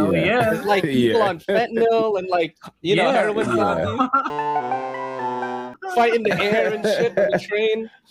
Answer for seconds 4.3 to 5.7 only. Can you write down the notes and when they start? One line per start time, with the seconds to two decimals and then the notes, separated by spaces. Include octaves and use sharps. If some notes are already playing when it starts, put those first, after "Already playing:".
Already playing: D3
4.39 A5
4.56 B2 F#5
4.71 C3 G5
4.94 B5
5.19 B2 A5
5.42 G5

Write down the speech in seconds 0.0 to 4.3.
Oh, Yeah. yeah. It's like people Yeah. on fentanyl and like, you know, Yeah. heroin Yeah.